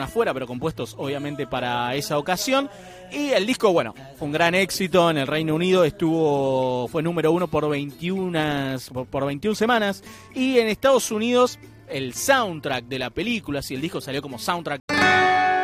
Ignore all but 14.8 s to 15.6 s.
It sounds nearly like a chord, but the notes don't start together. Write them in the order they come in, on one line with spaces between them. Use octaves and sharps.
D4 D5 G#4 F#4